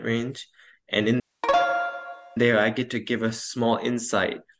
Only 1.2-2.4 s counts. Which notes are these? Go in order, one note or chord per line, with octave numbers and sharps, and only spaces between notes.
A#4
C#5
F5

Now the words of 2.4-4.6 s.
there, I get to give a small insight.